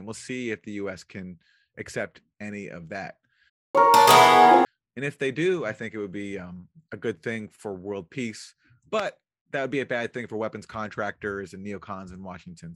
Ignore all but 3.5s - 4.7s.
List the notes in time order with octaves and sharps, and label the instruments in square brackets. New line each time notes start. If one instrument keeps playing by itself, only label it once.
[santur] A#4 C#5
[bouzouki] D4
E3 B3 G#4
[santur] C4 F4 G#5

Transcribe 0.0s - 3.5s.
And we'll see if the U.S. can accept any of that.